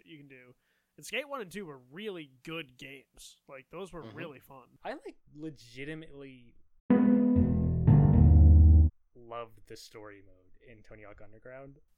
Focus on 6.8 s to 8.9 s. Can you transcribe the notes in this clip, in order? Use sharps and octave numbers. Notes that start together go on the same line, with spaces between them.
G#3 B3
E1
G1 G2 A#2 D3
G1 D#2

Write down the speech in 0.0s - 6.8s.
you can do. And Skate one and two were really good games. Like those were Mhm. really fun. I like legitimately